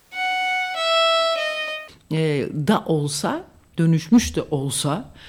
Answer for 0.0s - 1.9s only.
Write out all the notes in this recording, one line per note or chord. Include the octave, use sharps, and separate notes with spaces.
F#5
E5
D#5